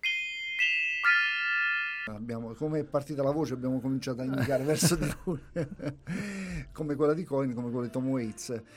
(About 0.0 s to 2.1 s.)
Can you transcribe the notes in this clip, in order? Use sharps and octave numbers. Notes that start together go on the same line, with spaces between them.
C7 D#7 G7
B6 E7 F7 G7
D6 F6 A6 B6 D#7